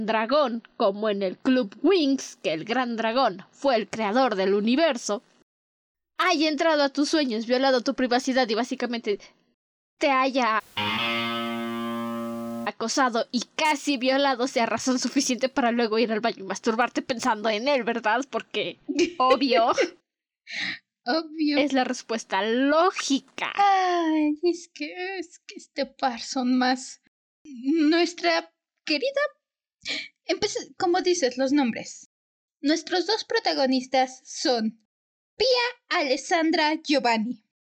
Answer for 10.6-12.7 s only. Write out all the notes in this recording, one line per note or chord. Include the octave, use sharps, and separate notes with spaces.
G#2
A2
A#2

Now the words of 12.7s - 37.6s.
acosado y casi violado sea razón suficiente para luego ir al baño y masturbarte pensando en él, ¿verdad? Porque, obvio. Obvio. Es la respuesta lógica. Ay, es que es que este par son más. Nuestra querida. Empecé, como dices, los nombres. Nuestros dos protagonistas son Pia Alessandra Giovanni.